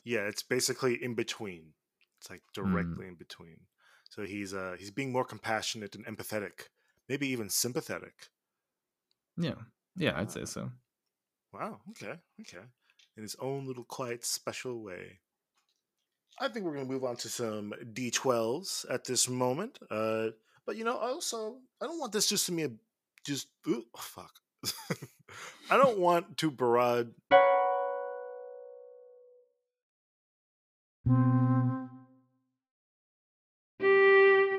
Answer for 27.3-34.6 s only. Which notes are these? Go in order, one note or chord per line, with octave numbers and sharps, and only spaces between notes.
A#4 B4 C#5 F#5
B2 C4
G4